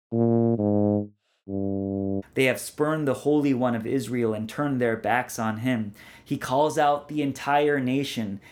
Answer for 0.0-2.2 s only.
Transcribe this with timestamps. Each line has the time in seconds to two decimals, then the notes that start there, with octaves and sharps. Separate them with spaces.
0.12 A#2
0.58 G#2
1.49 G2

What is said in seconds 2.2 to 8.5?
They have spurned the Holy One of Israel and turned their backs on him. He calls out the entire nation.